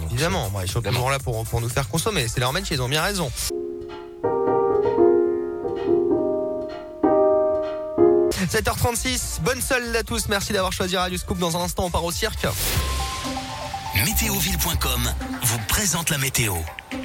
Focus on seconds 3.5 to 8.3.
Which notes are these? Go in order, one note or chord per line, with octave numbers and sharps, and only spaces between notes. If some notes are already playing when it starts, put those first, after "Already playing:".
Already playing: F4 G#4
G4 A#4
G4 A#4
G#4
A#4
F4 G#4
G4 A#4
G4
F4 G#4
D#4 G4
D#4 G4
F4 G#4